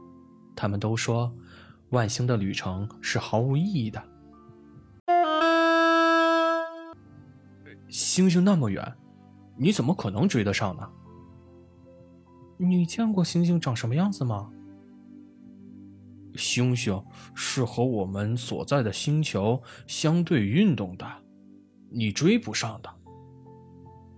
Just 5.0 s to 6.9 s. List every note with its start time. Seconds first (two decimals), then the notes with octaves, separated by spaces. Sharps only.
5.08 F4
5.24 D#4
5.41 E4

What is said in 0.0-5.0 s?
他们都说万星的旅程是毫无意义的。